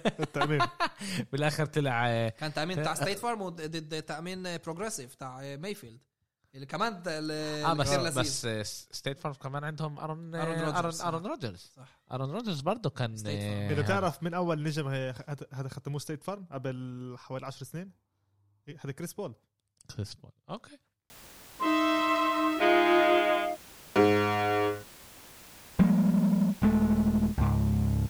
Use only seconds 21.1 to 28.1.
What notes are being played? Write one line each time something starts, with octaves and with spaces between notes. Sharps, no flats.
D#4 E5 C6
G#3 D#4 F4 F5
G#2
F3 G3 G#3 A#3
D#1 G#3 A3
C#2 G#2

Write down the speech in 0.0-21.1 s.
التأمين. بالآخر طلع آه، كان تأمين تاع ستيت فارم وضد تأمين Progressive تاع مايفيلد اللي كمان ال- آه بس غير لذيذ. بس State Farm كمان عندهم ارون ارون روجرز. ارون, أرون روجرز صح. ارون روجرز برضه كان إذا تعرف من أول نجم هذا ختموه State Farm قبل حوالي 10 سنين؟ هذا كريس بول كريس بول okay